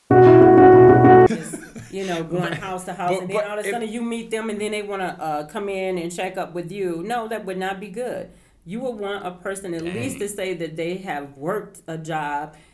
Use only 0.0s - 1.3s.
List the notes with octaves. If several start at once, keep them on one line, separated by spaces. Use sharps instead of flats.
B2 F#4
B2 E4
A3 F#4
C#4 F#4
B2 E4
B2 F#4
A3 F#4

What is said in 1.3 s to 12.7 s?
just you know going house to house But- and then all of a if- sudden you meet them and then they want to uh, come in and check up with you. No, that would not be good. You would want a person at least to say that they have worked a job,